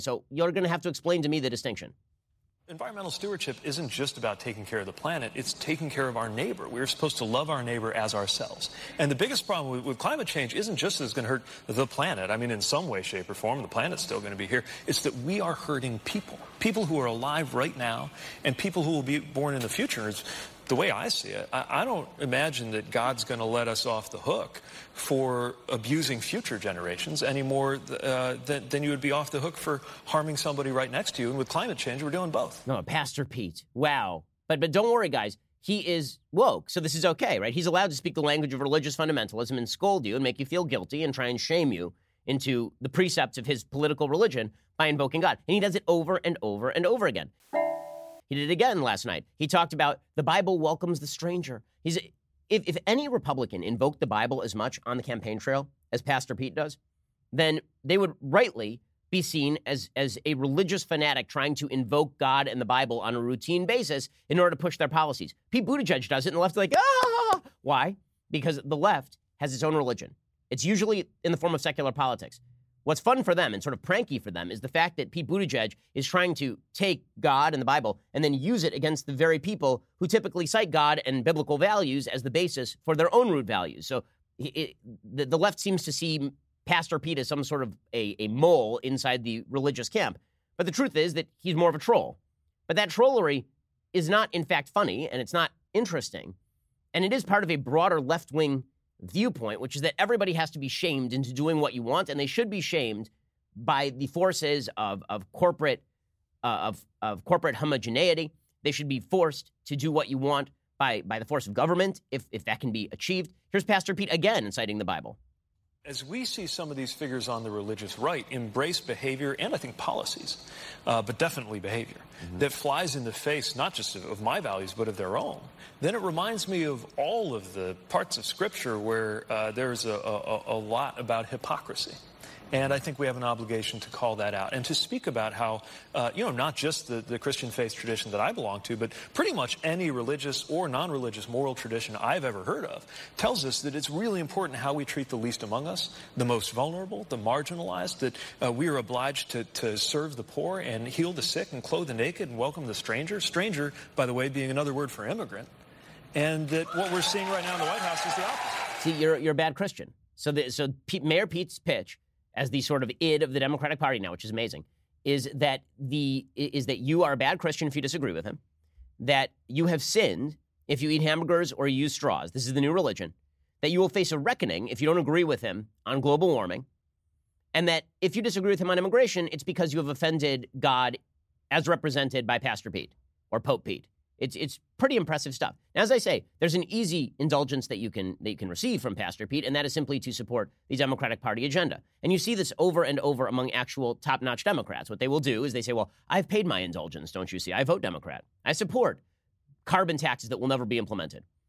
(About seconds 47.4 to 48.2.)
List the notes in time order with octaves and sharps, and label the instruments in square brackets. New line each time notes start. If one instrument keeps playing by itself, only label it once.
[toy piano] D4 E4 D5 E5 F#5 B5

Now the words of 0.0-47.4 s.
So you're going to have to explain to me the distinction. Environmental stewardship isn't just about taking care of the planet, it's taking care of our neighbor. We're supposed to love our neighbor as ourselves. And the biggest problem with, climate change isn't just that it's going to hurt the planet. I mean, in some way, shape, or form, the planet's still going to be here. It's that we are hurting people. People who are alive right now and people who will be born in the future. It's, the way I see it, I, I don't imagine that God's going to let us off the hook for abusing future generations any more uh, than, than you would be off the hook for harming somebody right next to you. And with climate change, we're doing both. No, Pastor Pete. Wow. But but don't worry, guys. He is woke, so this is okay, right? He's allowed to speak the language of religious fundamentalism and scold you and make you feel guilty and try and shame you into the precepts of his political religion by invoking God. And he does it over and over and over again.